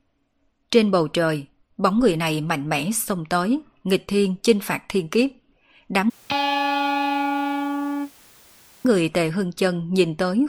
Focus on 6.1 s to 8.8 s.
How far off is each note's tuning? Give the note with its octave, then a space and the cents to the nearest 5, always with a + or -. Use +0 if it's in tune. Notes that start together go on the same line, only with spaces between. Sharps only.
D4 -45 G#5 +5